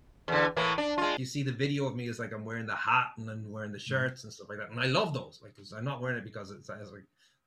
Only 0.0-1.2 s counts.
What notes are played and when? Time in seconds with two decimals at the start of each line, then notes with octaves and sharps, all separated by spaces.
0.28 E2 D3
0.56 A2 E3 A#3
0.78 D4
0.98 G#3 F4